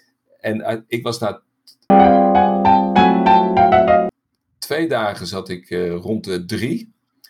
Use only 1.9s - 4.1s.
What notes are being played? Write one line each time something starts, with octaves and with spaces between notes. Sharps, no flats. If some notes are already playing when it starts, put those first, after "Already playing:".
Already playing: G3 C4 F4 G#4 B4
F#5
F5 G5
F#5 G#5
G5 A5
F#3 A3 C4 E4 A4 F#5 G#5
G5 A5
F5 G5
E5 F#5
D#5 F5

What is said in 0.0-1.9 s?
En ik was na